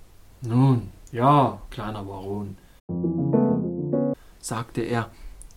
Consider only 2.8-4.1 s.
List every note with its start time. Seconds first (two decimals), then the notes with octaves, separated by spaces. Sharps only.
2.89 F2
3.03 E3
3.18 C#3
3.33 G#3 A3 B3
3.48 F2
3.63 F3
3.78 D3
3.93 B3 C#4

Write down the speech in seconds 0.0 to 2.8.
Nun, ja, kleiner Baron,